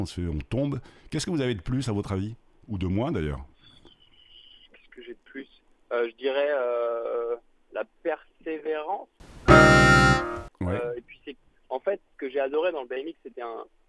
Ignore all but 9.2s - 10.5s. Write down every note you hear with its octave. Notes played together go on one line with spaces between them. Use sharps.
B1 A#2 C#3 G3 C4 D#4 F6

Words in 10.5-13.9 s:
Euh, et puis c'est en fait ce que j'ai adoré dans le BMX, c'était un,